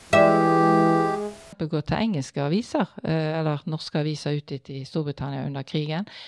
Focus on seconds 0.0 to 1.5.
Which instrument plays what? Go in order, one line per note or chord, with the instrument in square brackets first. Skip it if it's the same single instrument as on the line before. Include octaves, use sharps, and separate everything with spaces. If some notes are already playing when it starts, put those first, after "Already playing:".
[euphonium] E3 [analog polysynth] G#3 [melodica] G4 [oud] E5